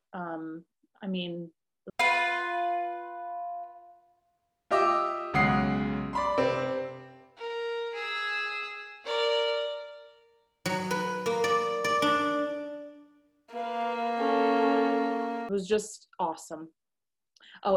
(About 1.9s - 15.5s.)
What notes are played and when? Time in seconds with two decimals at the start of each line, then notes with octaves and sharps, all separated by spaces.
1.99 F4 B4
4.71 F4 G4 D#5 E5 D6 E6
5.33 B1 C#3 G#3 F#5 D#6 C7
6.13 D5 B5 C6
6.38 C3 C4
7.38 A#4
7.94 G#4 E6
9.05 A#4 D5
10.65 F#3
10.91 B4
11.26 A#3
11.44 D5
11.84 D5
12.02 D4
13.54 A#3 B4 F5
14.17 C#4 A4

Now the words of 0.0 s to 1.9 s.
Um, i mean it